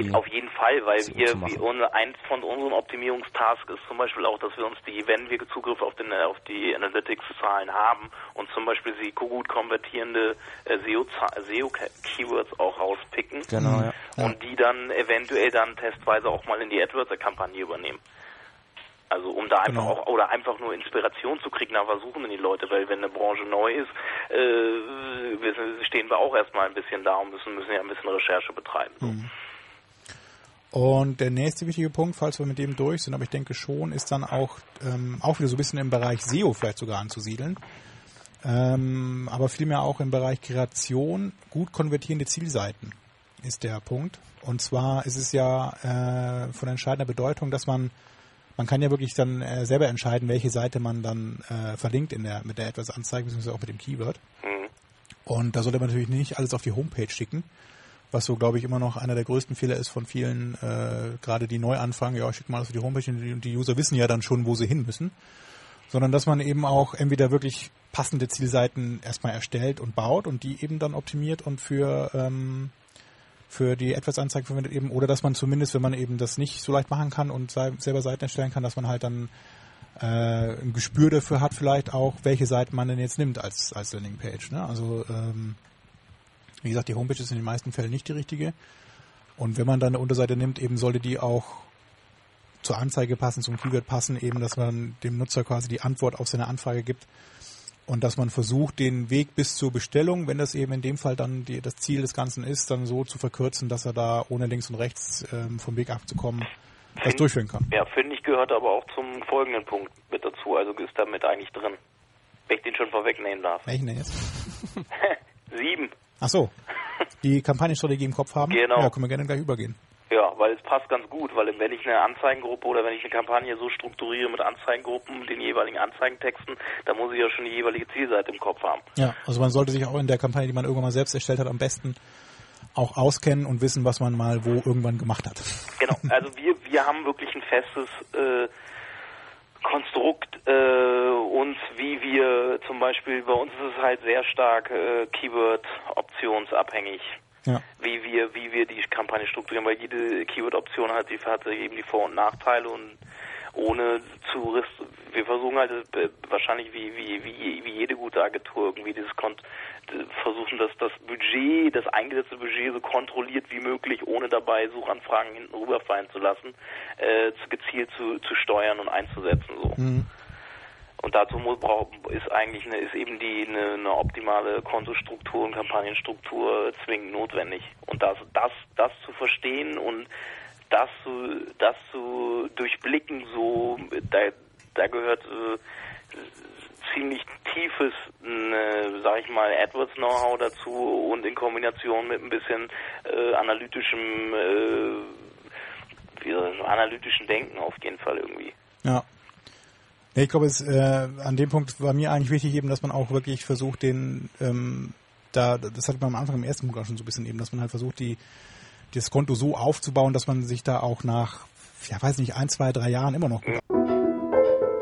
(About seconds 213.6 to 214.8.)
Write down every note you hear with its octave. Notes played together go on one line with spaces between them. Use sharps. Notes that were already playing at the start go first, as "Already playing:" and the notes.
F#4
B3 E4
F#4 E5
E4
E4
A4 C5
C5
A4 B4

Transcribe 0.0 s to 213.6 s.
jeden, auf jeden Fall, weil SEO wir, wir eins von unseren Optimierungstasks ist zum Beispiel auch, dass wir uns die, wenn wir Zugriff auf, den, auf die Analytics-Zahlen haben und zum Beispiel sie gut konvertierende äh, SEO-Keywords auch rauspicken Genau, ja. und die dann eventuell dann testweise auch mal in die AdWords-Kampagne übernehmen. Also um da einfach Genau. auch oder einfach nur Inspiration zu kriegen, nach was suchen denn die Leute, weil wenn eine Branche neu ist, äh, wir- stehen wir auch erstmal ein bisschen da und müssen, müssen ja ein bisschen Recherche betreiben. So. Und der nächste wichtige Punkt, falls wir mit dem durch sind, aber ich denke schon, ist dann auch, ähm, auch wieder so ein bisschen im Bereich SEO vielleicht sogar anzusiedeln. Ähm, aber vielmehr auch im Bereich Kreation gut konvertierende Zielseiten ist der Punkt. Und zwar ist es ja äh, von entscheidender Bedeutung, dass man man kann ja wirklich dann äh, selber entscheiden, welche Seite man dann äh, verlinkt in der mit der etwas Anzeige beziehungsweise auch mit dem Keyword. Mhm. Und da sollte man natürlich nicht alles auf die Homepage schicken, was so, glaube ich, immer noch einer der größten Fehler ist von vielen, äh, gerade die neu anfangen, ja, schick mal auf die Homepage und die, User wissen ja dann schon, wo sie hin müssen. Sondern dass man eben auch entweder wirklich passende Zielseiten erstmal erstellt und baut und die eben dann optimiert und für ähm, für die AdWords-Anzeigen verwendet eben, oder dass man zumindest, wenn man eben das nicht so leicht machen kann und selber Seiten erstellen kann, dass man halt dann äh, ein Gespür dafür hat, vielleicht auch, welche Seiten man denn jetzt nimmt als, als Landingpage. Ne? Also ähm, wie gesagt, die Homepage ist in den meisten Fällen nicht die richtige. Und wenn man dann eine Unterseite nimmt, eben sollte die auch zur Anzeige passen, zum Keyword passen, eben, dass man dem Nutzer quasi die Antwort auf seine Anfrage gibt und dass man versucht, den Weg bis zur Bestellung, wenn das eben in dem Fall dann die, das Ziel des Ganzen ist, dann so zu verkürzen, dass er da ohne links und rechts ähm, vom Weg abzukommen, das Find- durchführen kann. Ja, finde ich, gehört aber auch zum folgenden Punkt mit dazu. Also ist damit eigentlich drin. Wenn ich den schon vorwegnehmen darf. Welchen denn jetzt? Sieben. Ach so, die Kampagnenstrategie im Kopf haben? Genau. Ja, können wir gerne gleich übergehen. Ja, weil es passt ganz gut, weil wenn ich eine Anzeigengruppe oder wenn ich eine Kampagne so strukturiere mit Anzeigengruppen, den jeweiligen Anzeigentexten, dann muss ich ja schon die jeweilige Zielseite im Kopf haben. Ja, also man sollte sich auch in der Kampagne, die man irgendwann mal selbst erstellt hat, am besten auch auskennen und wissen, was man mal wo irgendwann gemacht hat. Genau, also wir, wir haben wirklich ein festes äh, Konstrukt äh, uns, wie wir zum Beispiel, bei uns ist es halt sehr stark äh, Keyword-optionsabhängig. Ja. wie wir, wie wir die Kampagne strukturieren, weil jede Keyword-Option hat, die hat eben die Vor- und Nachteile und ohne zu riss wir versuchen halt äh, wahrscheinlich wie, wie, wie, wie jede gute Agentur irgendwie dieses Kont versuchen, dass das Budget, das eingesetzte Budget so kontrolliert wie möglich, ohne dabei Suchanfragen hinten rüberfallen zu lassen, äh, zu gezielt zu, zu steuern und einzusetzen so. Mhm. Und dazu muss, ist eigentlich eine, ist eben die eine, eine optimale Kontostruktur und Kampagnenstruktur zwingend notwendig. Und das, das, das zu verstehen und das zu, das zu durchblicken, so da, da gehört äh, ziemlich tiefes, äh, sag ich mal, AdWords-Know-how dazu und in Kombination mit ein bisschen äh, analytischem, äh, analytischen Denken auf jeden Fall irgendwie. Ja. Ich glaube, es äh, an dem Punkt war mir eigentlich wichtig eben, dass man auch wirklich versucht, den ähm, da, das hatte man am Anfang im ersten Punkt auch schon so ein bisschen eben, dass man halt versucht, die das Konto so aufzubauen, dass man sich da auch nach, ja weiß nicht, ein, zwei, drei Jahren immer noch gut Mhm.